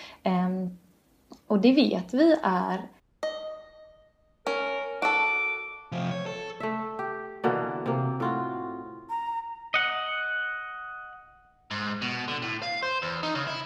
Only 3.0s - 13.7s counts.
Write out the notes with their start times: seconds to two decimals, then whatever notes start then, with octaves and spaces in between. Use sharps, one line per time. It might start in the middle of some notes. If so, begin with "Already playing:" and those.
3.23 D#5
4.47 C#4 A#4
5.02 F#4 A4 D6
5.92 C3 F3
6.11 C#5
6.26 A4
6.60 A3 E5
6.99 G4
7.44 B2 D3 E3 A#3
7.86 C3 A#3
8.20 A2 F4 F#4
9.10 A#5
9.74 D#5 F#5
11.71 G#2
12.02 B2
12.28 D3
12.42 A2
12.62 F5
12.83 C5
13.02 E2
13.23 D#4
13.35 C#3
13.47 E4